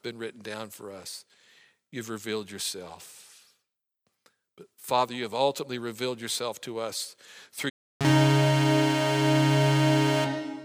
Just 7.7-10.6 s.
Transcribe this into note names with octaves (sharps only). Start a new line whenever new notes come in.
C#3 D#4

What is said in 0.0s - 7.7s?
been written down for us. You've revealed yourself. But Father, you have ultimately revealed yourself to us through